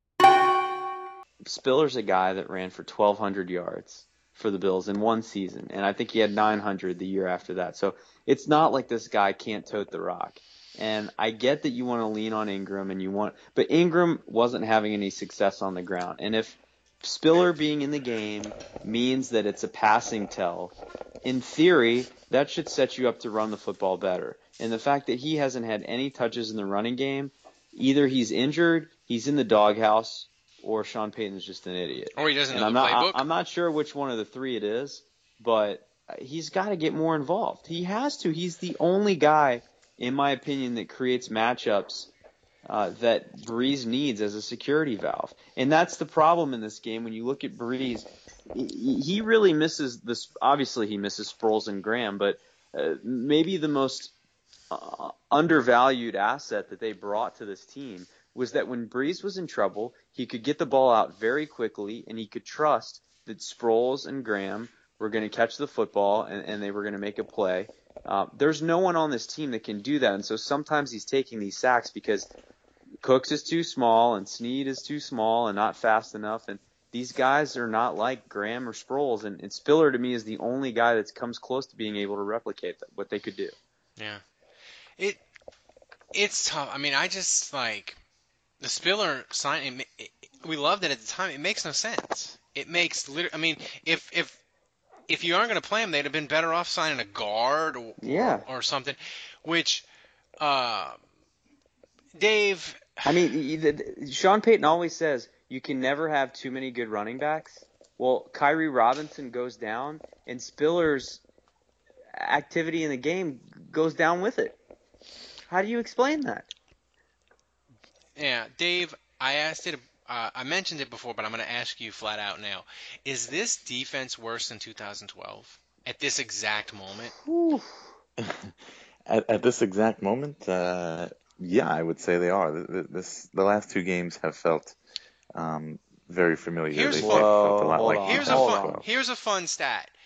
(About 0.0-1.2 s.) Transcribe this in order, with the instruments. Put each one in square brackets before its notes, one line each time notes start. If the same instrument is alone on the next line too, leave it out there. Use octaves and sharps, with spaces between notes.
[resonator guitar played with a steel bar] F#4 G5